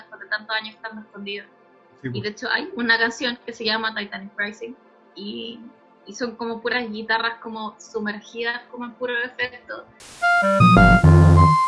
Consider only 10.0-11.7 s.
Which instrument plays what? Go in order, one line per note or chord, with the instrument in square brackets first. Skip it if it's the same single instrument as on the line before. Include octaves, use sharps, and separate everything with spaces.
[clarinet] F5
G3
[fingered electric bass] A#2 F3 F#3 [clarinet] D#6
[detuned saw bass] G1 [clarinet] F5
[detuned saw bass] F2 [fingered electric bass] D#3 [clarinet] F4
[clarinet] C6